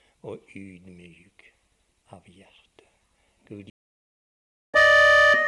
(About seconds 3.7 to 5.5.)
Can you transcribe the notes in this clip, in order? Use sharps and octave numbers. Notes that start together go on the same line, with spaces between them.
D5 D#5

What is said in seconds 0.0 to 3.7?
og ydmyk av hjerte. Gud